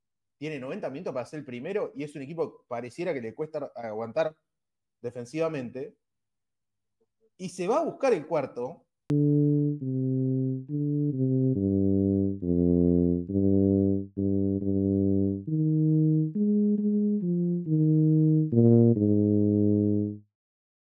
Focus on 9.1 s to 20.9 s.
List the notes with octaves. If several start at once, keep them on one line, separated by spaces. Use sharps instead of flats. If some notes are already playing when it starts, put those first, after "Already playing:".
Already playing: D3
C3
D3
C3
G2
F2
G2
G2
G2
D#3
G#3
G#3
F3
D#3
A#2
G#2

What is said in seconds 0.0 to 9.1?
tiene 90 minutos para ser el primero y es un equipo que pareciera que le cuesta aguantar defensivamente. Y se va a buscar el cuarto,